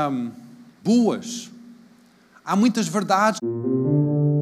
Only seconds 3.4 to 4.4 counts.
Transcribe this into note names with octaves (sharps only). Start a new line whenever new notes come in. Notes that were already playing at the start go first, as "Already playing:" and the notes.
A#2
C3
D3
D3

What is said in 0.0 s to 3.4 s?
hum, boas, há muitas verdades